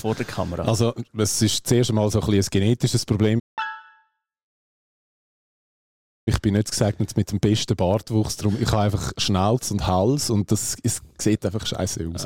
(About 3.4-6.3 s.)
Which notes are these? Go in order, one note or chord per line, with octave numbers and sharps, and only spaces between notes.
A5 E6 F#6 G#6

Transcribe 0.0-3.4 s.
vor der Kamera? Also, es ist zuerst einmal so ein, ein genetisches Problem.